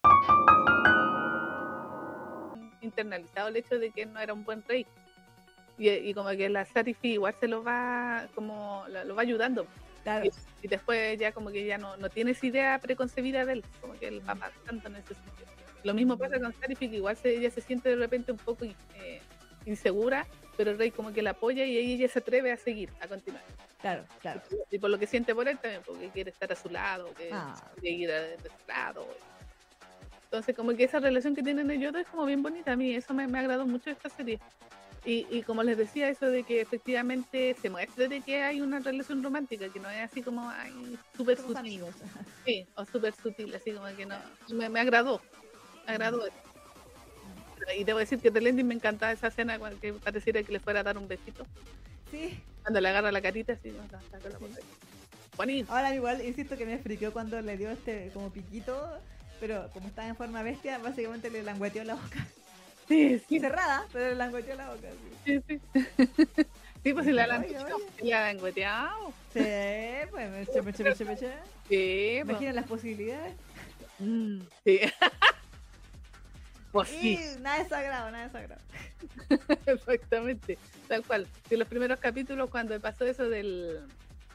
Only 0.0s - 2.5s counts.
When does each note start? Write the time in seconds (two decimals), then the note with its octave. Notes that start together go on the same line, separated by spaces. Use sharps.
0.04 D6
0.10 C#6
0.29 D6
0.48 D#6
0.67 F6
0.85 F#6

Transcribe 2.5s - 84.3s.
internalizado el hecho de que no era un buen rey. Y, y como que la Sarifi igual se lo va, como, lo, va ayudando. Claro. Y, y después ya como que ya no, no tienes idea preconcebida de él, como que él va más tanto en ese sentido. Lo mismo pasa con Sarifi, que igual se, ella se siente de repente un poco eh, insegura, pero el rey como que la apoya y ahí ella se atreve a seguir, a continuar. Claro, claro. Y por lo que siente por él también, porque quiere estar a su lado, que Ah. quiere ir a, de su lado. Entonces, como que esa relación que tienen ellos dos es como bien bonita. A mí eso me, me agradó mucho esta serie. Y, y como les decía, eso de que efectivamente se muestre de que hay una relación romántica, que no es así como súper sutil, amigos. sí, o súper sutil, así como que no. Me, me agradó, me agradó. eso. Y debo decir que del ending me encantaba esa escena cuando que pareciera que le fuera a dar un besito. Sí. Cuando le agarra la carita, así, ¿no? La- la- con la boca. Bonito. Ahora igual, insisto que me friqueó cuando le dio este como piquito, pero como estaba en forma bestia, básicamente le langueteó la boca. Sí, sí, Cerrada, pero le langueteó la boca. Sí, Sí, sí. Sí, pues si la oye. la. Sí, pues me eché, me eché, me eché, me eché. Sí, pues. Imaginen las posibilidades. Mm, sí. Pues sí, Y nada de sagrado, nada de sagrado. exactamente. Tal cual. Si los primeros capítulos, cuando pasó eso del.